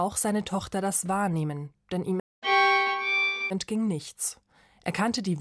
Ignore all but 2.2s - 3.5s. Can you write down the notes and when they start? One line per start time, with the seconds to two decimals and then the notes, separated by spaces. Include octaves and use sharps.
2.44 G4 C#6
3.02 D6